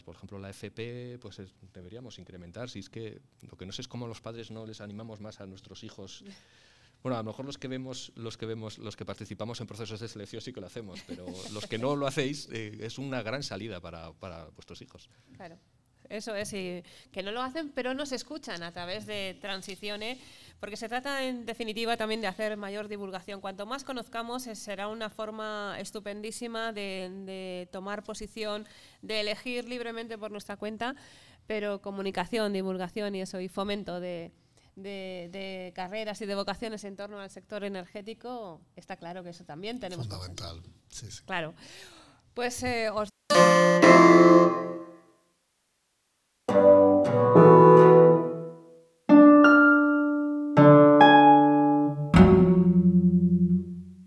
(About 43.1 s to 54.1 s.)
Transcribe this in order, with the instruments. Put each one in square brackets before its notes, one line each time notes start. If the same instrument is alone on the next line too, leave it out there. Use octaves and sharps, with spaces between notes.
[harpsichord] F3 D4
[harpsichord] F2 C3 [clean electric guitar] E4 F4 C5
[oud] G2 D4 [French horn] B3
[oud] A#2 C#3 F#3 [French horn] B3
[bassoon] B2 [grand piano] E3 A4
[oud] B3 F4 F#4 [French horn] B4
[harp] D4
F6
D3
G#5
[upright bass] F2 F#3